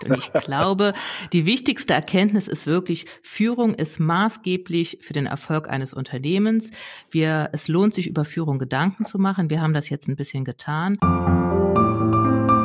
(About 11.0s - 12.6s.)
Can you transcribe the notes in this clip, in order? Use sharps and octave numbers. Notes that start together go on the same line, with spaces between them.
F2 D6
F2
G3
A2 D6
A2
D6
C4
D6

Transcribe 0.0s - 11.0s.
Und ich glaube, die wichtigste Erkenntnis ist wirklich, Führung ist maßgeblich für den Erfolg eines Unternehmens. Wir, es lohnt sich, über Führung Gedanken zu machen. Wir haben das jetzt ein bisschen getan.